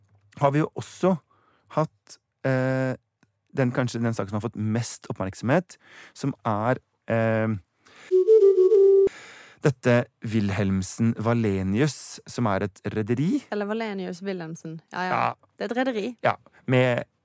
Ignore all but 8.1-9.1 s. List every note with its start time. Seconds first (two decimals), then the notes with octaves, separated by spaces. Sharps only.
8.12 F#4
8.27 A4
8.41 G4
8.56 F#4
8.70 A4
8.75 G4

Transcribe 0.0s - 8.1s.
har vi jo også hatt eh, den kanskje den saken som har fått mest oppmerksomhet, som er eh,